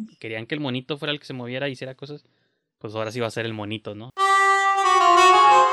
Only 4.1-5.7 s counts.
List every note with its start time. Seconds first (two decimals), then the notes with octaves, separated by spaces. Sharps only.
4.19 G4
4.77 G4
4.84 F#4
5.00 F4
5.17 F#4
5.33 G#4
5.49 C5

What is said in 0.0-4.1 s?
querían que el monito fuera el que se moviera y hiciera cosas pues ahora sí va a ser el monito, ¿no?